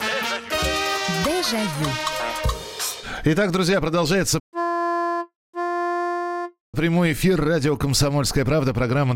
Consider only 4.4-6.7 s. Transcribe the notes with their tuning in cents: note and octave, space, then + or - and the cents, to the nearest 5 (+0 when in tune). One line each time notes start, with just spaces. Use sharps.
F4 -30
F4 +0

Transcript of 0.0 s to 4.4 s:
Дежавю. Итак, друзья, продолжается